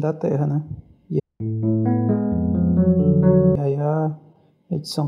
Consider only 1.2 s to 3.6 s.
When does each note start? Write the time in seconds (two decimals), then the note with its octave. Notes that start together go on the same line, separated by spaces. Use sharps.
1.40 A2
1.63 A2
1.85 B3
2.09 G#3
2.32 F2
2.54 F3
2.77 F#3
2.99 D3
3.23 F#3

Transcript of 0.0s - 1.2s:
da Terra, né? E